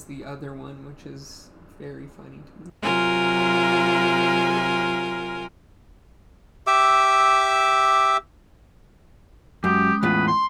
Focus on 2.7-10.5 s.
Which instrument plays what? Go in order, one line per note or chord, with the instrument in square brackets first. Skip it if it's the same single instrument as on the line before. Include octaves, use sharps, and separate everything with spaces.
[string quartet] C3 F#3 F4 A#4 G#5 C6
[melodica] G4 E5 D6 E6
[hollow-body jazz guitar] F#2 [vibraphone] G#3 C#4 D#6 [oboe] G4
[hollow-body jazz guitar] E2 A2 F4 [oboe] B4
[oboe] C6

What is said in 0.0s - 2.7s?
the other one, which is very funny to